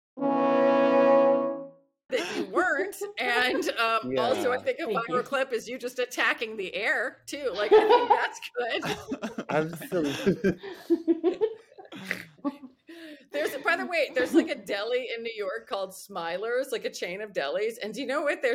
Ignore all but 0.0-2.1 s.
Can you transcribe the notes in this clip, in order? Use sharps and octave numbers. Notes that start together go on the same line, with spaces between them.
D#3 E3 B3 C#4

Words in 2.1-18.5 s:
that you weren't. And um, Yeah. also, I think a Thank viral you. clip is you just attacking the air too. Like I think that's good. I'm Absolutely. There's by the way, there's like a deli in New York called Smilers, like a chain of delis. And do you know what their